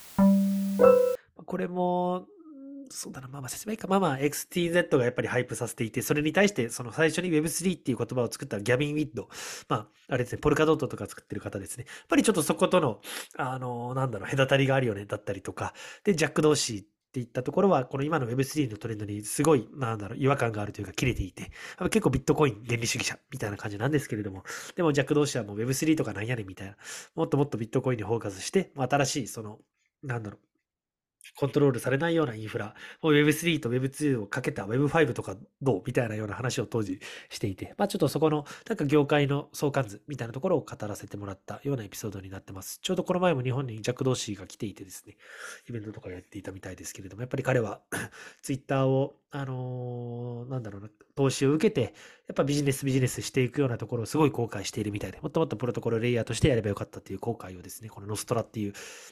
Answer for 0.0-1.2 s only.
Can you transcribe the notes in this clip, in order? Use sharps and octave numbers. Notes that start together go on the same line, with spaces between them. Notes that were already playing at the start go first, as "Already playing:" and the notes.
G3
B4 C5 E6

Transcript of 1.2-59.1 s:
これも、そうだな、まあまあ説明か。まあまあ XTZ がやっぱりハイプさせていて、それに対してその最初に Web3 っていう言葉を作ったギャビン・ウィッド。まあ、あれですね、ポルカドットとか作ってる方ですね。やっぱりちょっとそことの、あの、なんだろう、隔たりがあるよね、だったりとか。で、ジャック・ドーシーっていったところは、この今の Web3 のトレンドにすごい、なんだろう、違和感があるというか、切れていて、結構ビットコイン原理主義者みたいな感じなんですけれども、でもジャック同士はもう Web3 とかなんやねんみたいな、もっともっとビットコインにフォーカスして、新しい、その、なんだろう、コントロールされないようなインフラ、Web3 と Web2 をかけた Web5 とかどうみたいなような話を当時 していて、まあちょっとそこのなんか業界の相関図みたいなところを語らせてもらったようなエピソードになってます。ちょうどこの前も日本にジャック・ドーシーが来ていてですね、イベントとかやっていたみたいですけれども、やっぱり彼は Twitter を、あのー、なんだろうな、投資を受けて、やっぱビジネスビジネスしていくようなところをすごい後悔しているみたいで、もっともっとプロトコルレイヤーとしてやればよかったっていう後悔をですね、このノストラっていう